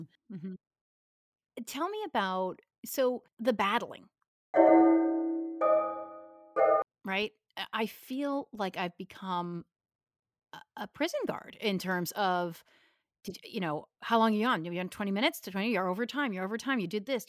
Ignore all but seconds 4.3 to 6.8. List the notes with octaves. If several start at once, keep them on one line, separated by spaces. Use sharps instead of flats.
E4 G4 C#5 D#5 E5 F#5
D4 E4 A4 C5 F#5
C5 D#5 G#5 D#6
A4 A#4 C5 D#5 E5 G5